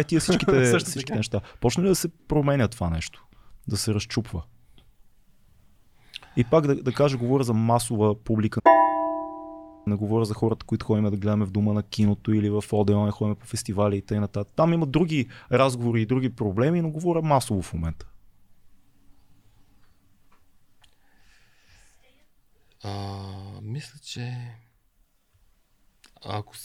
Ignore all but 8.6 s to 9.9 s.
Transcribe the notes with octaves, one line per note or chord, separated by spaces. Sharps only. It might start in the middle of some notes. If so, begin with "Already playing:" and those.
D#4 F4 D#5 E5 G5 B5